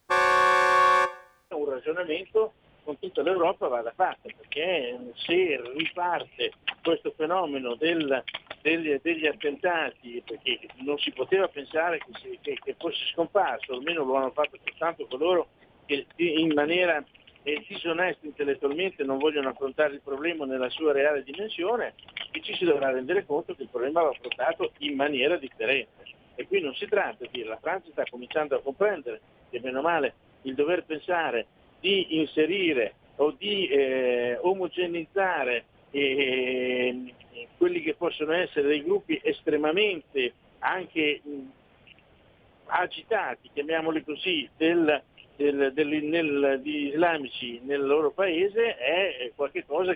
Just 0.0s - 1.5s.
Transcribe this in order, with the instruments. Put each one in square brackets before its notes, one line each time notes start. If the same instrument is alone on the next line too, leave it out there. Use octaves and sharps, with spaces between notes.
[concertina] F#4 C5 C#5 A5 C#6 D6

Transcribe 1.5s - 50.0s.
un ragionamento con tutta l'Europa vada fatta, perché se riparte questo fenomeno del, degli, degli, attentati, perché non si poteva pensare che, si, che, che, fosse scomparso, almeno lo hanno fatto soltanto coloro che in maniera eh, disonesta intellettualmente non vogliono affrontare il problema nella sua reale dimensione, e ci si dovrà rendere conto che il problema va affrontato in maniera differente. E qui non si tratta di la Francia sta cominciando a comprendere che meno male il dover pensare di inserire o di eh, omogenizzare eh, quelli che possono essere dei gruppi estremamente anche mh, agitati, chiamiamoli così, del, del, del, nel, di islamici nel loro paese è qualcosa